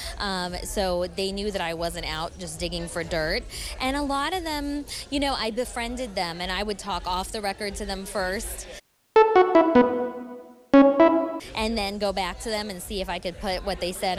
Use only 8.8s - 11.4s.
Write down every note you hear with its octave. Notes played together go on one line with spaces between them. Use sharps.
A4
F#4
E4
B3
C#4
E4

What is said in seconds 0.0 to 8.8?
Um, so they knew that I wasn't out just digging for dirt. And a lot of them, you know, I befriended them, and I would talk off the record to them first,